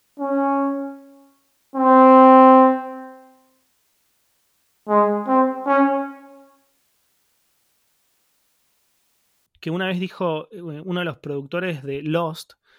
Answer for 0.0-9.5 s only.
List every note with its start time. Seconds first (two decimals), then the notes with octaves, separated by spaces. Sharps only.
0.20 C#4
1.76 C4
4.88 G#3
5.27 C4
5.67 C#4